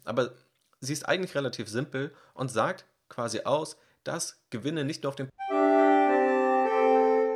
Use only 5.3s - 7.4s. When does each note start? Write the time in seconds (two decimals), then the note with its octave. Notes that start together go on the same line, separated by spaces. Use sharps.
5.40 G5
5.50 D4 G4 E5
5.78 G5
6.07 C4 G4 A5
6.64 C4 A4 G5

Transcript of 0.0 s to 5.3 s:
Aber sie ist eigentlich relativ simpel und sagt quasi aus, dass Gewinne nicht nur auf dem